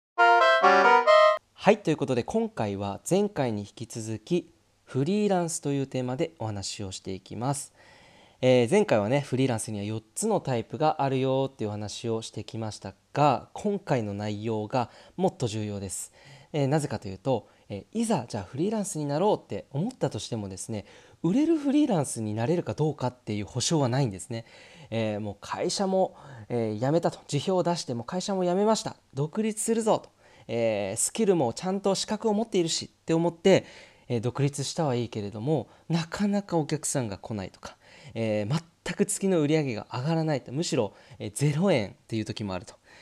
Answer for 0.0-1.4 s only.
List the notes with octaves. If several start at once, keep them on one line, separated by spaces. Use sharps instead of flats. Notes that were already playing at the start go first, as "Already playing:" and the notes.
F4 A#4
C5 E5
G3 C#4 F#4
B3 A#4
D#5 E5 C6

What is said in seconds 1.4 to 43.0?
はいということで今回は前回に引き続きフリーランスというテーマでお話をしていきます、えー前回はねフリーランスには4つのタイプがあるよっていうお話をしてきましたが今回の内容がもっと重要です、えーなぜかというと、えーいざじゃあフリーランスになろうって思ったとしてもですね売れるフリーランスになれるかどうかっていう保証はないんですね、えもう会社も、えー辞めたと。辞表を出しても会社も辞めました。独立するぞと、えースキルもちゃんと資格を持っているしって思って、え独立したはいいけれどもなかなかお客さんが来ないとか、え全く月の売り上げが上がらないと。むしろ、えー0円っていう時もあると。